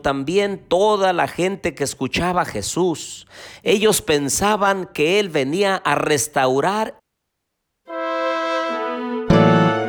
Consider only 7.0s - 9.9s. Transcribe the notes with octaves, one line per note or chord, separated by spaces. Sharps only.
E4 C5
B3 A4
A2 E3 F#3 A#3 F4 A4 D5 F#5